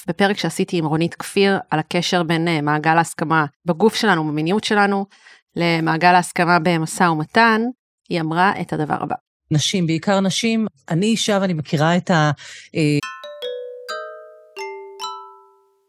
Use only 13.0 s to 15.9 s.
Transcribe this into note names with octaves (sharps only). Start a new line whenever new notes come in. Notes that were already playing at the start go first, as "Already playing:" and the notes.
C6 E6 F#6 A6 D#7 E7
D5
B4 C#5
A4 D#5 D#6 E6 G6
G4 A5 C7
A5 B5 E6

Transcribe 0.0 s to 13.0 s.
בפרק שעשיתי עם רונית כפיר על הקשר בין אה, מעגל ההסכמה בגוף שלנו, במיניות שלנו, למעגל ההסכמה במשא ומתן, היא אמרה את הדבר הבא. נשים, בעיקר נשים. אני אישה ואני מכירה את, ה, אה,